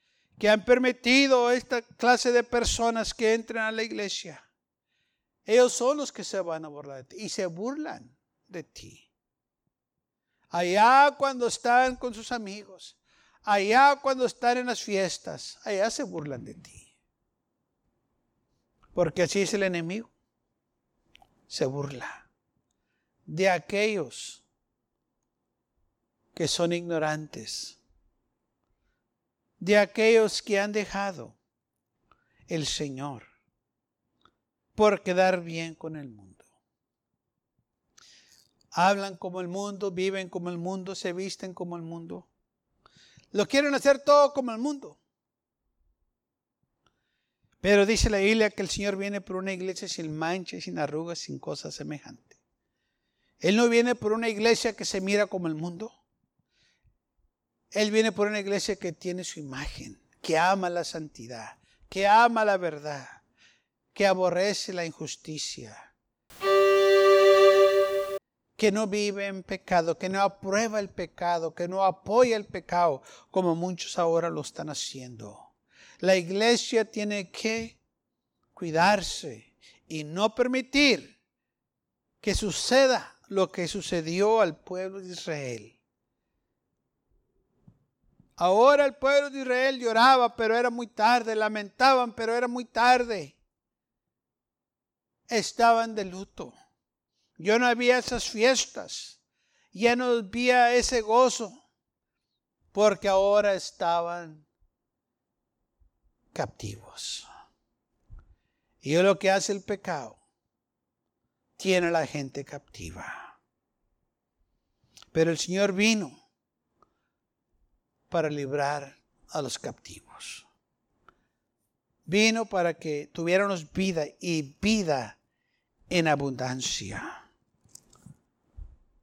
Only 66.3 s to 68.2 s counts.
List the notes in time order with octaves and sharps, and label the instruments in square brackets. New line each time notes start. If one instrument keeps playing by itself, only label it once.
[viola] G4 D5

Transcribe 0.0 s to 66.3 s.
que han permitido esta clase de personas que entren a la iglesia. Ellos son los que se van a burlar de ti y se burlan de ti. Allá cuando están con sus amigos, Allá cuando están en las fiestas, allá se burlan de ti. Porque así es el enemigo. Se burla de aquellos que son ignorantes, de aquellos que han dejado el Señor por quedar bien con el mundo. Hablan como el mundo, viven como el mundo, se visten como el mundo. Lo quieren hacer todo como el mundo. Pero dice la Biblia que el Señor viene por una iglesia sin mancha, sin arrugas, sin cosas semejantes. Él no viene por una iglesia que se mira como el mundo. Él viene por una iglesia que tiene su imagen, que ama la santidad, que ama la verdad, que aborrece la injusticia,